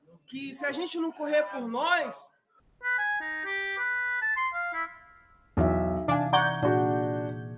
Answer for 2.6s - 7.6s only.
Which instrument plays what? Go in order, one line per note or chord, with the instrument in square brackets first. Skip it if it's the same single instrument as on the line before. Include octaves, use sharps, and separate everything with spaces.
[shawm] B4
G#5
D#4
G4
B4
A5
C6
F5
E4
[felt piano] B1 [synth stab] E2 [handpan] D#4 E5
[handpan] C3 E3 [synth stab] D4 [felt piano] F5 G#5
[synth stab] D5 F#5 G6 [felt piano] A#5 C#6 G#6
[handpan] A#2 G#4 [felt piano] D4 F#4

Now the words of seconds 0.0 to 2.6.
que se a gente não correr por nós,